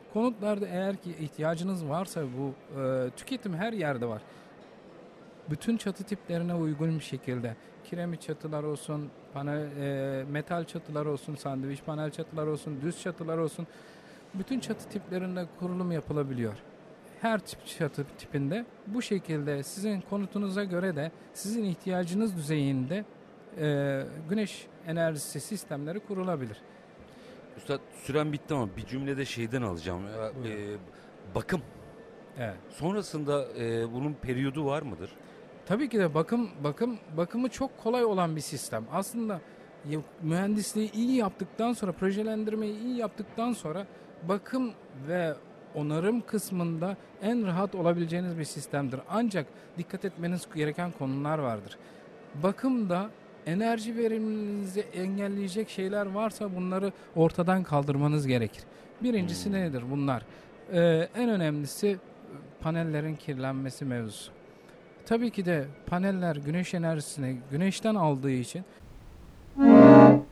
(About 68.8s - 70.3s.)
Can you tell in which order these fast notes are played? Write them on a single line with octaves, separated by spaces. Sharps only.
C#4 A#3 G#3 C3 D4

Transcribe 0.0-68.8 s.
konutlarda eğer ki ihtiyacınız varsa bu e, tüketim her yerde var. Bütün çatı tiplerine uygun bir şekilde kiremit çatılar olsun, panel, e, metal çatılar olsun, sandviç panel çatılar olsun, düz çatılar olsun. Bütün çatı tiplerinde kurulum yapılabiliyor. Her tip çatı tipinde bu şekilde sizin konutunuza göre de sizin ihtiyacınız düzeyinde e, güneş enerjisi sistemleri kurulabilir. Üstad süren bitti ama bir cümlede şeyden alacağım. Buyurun. e, bakım. Evet. Sonrasında e, bunun periyodu var mıdır? Tabii ki de bakım bakım bakımı çok kolay olan bir sistem. Aslında mühendisliği iyi yaptıktan sonra, projelendirmeyi iyi yaptıktan sonra bakım ve onarım kısmında en rahat olabileceğiniz bir sistemdir. Ancak dikkat etmeniz gereken konular vardır. Bakımda enerji verimliliğinizi engelleyecek şeyler varsa bunları ortadan kaldırmanız gerekir. Birincisi Hmm. nedir bunlar? Ee, en önemlisi panellerin kirlenmesi mevzusu. Tabii ki de paneller güneş enerjisini güneşten aldığı için